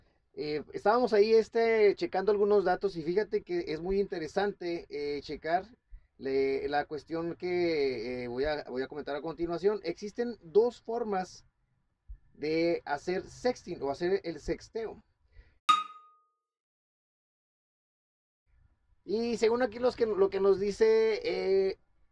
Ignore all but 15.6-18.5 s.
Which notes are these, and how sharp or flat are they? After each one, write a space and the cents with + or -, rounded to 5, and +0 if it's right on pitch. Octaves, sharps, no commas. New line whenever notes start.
D#6 -5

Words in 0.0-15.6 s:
Eh, estábamos ahí este, checando algunos datos y fíjate que es muy interesante eh, la cuestión que eh, voy, a, voy a comentar a continuación, existen dos formas de hacer sexting o hacer el sexteo.